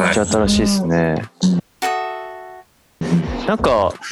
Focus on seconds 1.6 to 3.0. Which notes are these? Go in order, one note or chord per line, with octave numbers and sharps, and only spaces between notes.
F#4 A4 E5 D#6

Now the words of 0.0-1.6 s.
めっちゃ新しいですね。